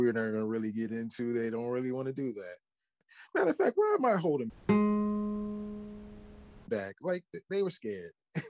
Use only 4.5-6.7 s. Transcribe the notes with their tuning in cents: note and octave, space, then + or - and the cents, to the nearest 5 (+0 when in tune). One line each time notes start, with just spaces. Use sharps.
G#3 +10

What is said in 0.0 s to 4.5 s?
we're not going to really get into they don't really want to do that matter of fact why am i holding